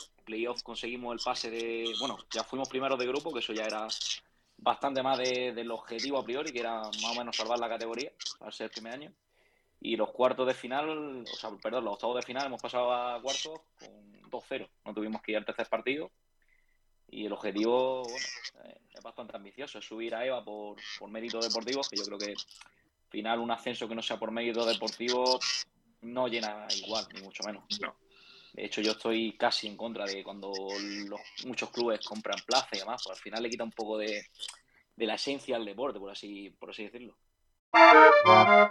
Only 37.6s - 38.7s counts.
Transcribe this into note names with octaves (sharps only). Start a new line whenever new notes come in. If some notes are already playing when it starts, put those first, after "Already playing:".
E4 F5 A5 A#5 D6
D#4 A4 A#4
D5
A2 F#3 C6 D6
G#3 F5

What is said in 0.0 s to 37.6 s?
Playoff conseguimos el pase de. Bueno, ya fuimos primeros de grupo, que eso ya era bastante más del objetivo a priori, que era más o menos salvar la categoría al ser el primer año. Y los cuartos de final, o sea, perdón, los octavos de final hemos pasado a cuartos con 2-0. No tuvimos que ir al tercer partido. Y el objetivo, bueno, eh, es bastante ambicioso, es subir a EVA por, por méritos deportivos, que yo creo que al final un ascenso que no sea por méritos deportivos no llena igual, ni mucho menos. No. De hecho, yo estoy casi en contra de cuando los, muchos clubes compran plaza y demás, pues al final le quita un poco de, la esencia al deporte, por así, por así decirlo.